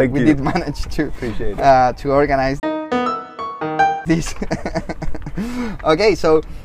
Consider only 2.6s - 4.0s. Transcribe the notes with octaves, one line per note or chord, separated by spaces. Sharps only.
D#4
B3
E6
C#6
D#3
G5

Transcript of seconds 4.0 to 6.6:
this. Okay so